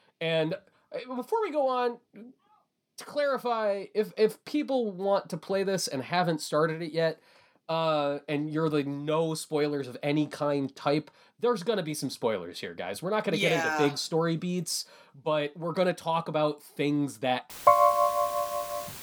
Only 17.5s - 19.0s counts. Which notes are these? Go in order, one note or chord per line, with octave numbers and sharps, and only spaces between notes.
D5 F5 C6 C#6